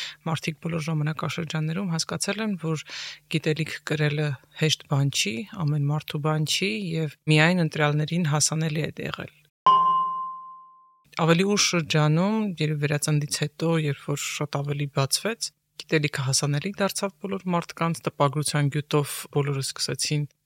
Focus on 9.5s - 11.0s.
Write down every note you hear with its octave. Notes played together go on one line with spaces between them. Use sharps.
C6